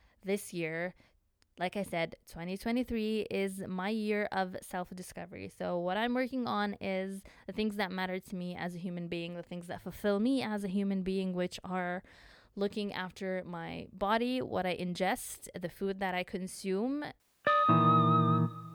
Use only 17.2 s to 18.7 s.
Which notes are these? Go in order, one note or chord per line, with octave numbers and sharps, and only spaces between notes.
D5 D#6
A#2 D#3 E3